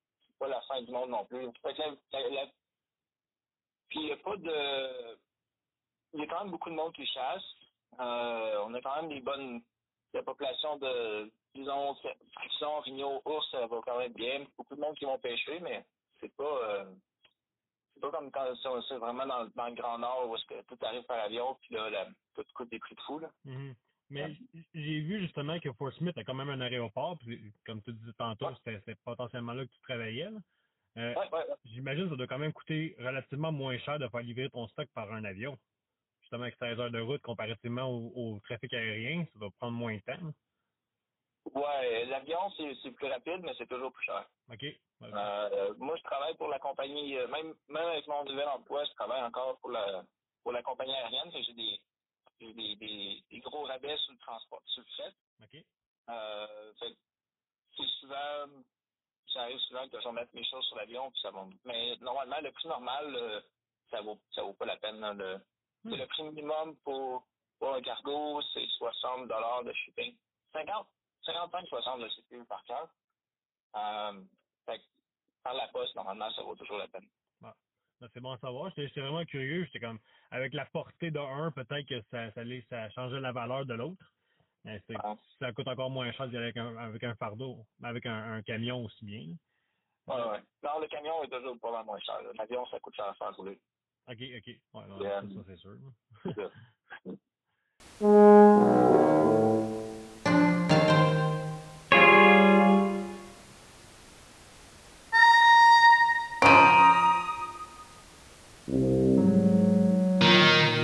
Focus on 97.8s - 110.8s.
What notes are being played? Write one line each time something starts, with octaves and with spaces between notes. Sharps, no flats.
G#3
B1
D#2
A2
F3 D4
D#3 F5 A5
C5 G5
G3 F4 G#4 C#5
A#5
F3 C#4 A#5 D#6 D7 D#7
C2
G#2 F#3
A#2 D#3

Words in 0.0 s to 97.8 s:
pas la fin du monde non plus. Puis il n'y a pas de... Il y a quand même beaucoup de monde qui chasse. Euh, on a quand même des bonnes... La population de, disons, frictions, rignaux, ours, ça va quand même bien. Beaucoup de monde qui vont pêcher, mais c'est pas... c'est pas comme quand vraiment dans, le- dans le Grand Nord où est-ce que tout arrive par avion, puis là, tout coûte des prix de fou. Là. Mhm. Mais j'ai vu justement que Fort Smith a quand même un aéroport, puis comme tu disais tantôt, Ouais. c'était potentiellement là que tu travaillais. là. Euh, ouais. J'imagine que ça doit quand même coûter relativement moins cher de faire livrer ton stock par un avion. Justement, avec 16 heures de route comparativement au, au trafic aérien, ça doit prendre moins de temps. Ouais, l'avion, c'est c'est plus rapide, mais c'est toujours plus cher. OK? Euh, moi, je travaille pour la compagnie, euh, même, même avec mon nouvel emploi, je travaille encore pour la pour la compagnie aérienne. J'ai des, des, des, des gros rabais sur le transport, sur le fait. OK? Euh, fait c'est souvent, ça arrive souvent que je vais mettre mes choses sur l'avion, puis ça va. Mais normalement, le prix normal, euh, ça vaut, ça vaut pas la peine. là, le, Hmm. le prix minimum pour, pour un cargo, c'est 60 de shipping. 50, 55, 60 de shipping par cœur. Euh, fait que par la poste, normalement, ça vaut toujours la peine. Ben, c'est bon à savoir. J'étais vraiment curieux. J'étais comme, avec la portée de un, peut-être que ça, ça, allait- ça changeait la valeur de l'autre. Mais Ah. ça coûte encore moins cher un, avec un fardeau, avec un, un camion aussi bien. Ouais, ouais. Non, le camion est toujours pas mal moins cher. L'avion, ça coûte cher à faire rouler. OK, OK. Ouais, non, Yeah. ça, ça, c'est sûr. là. C'est ça.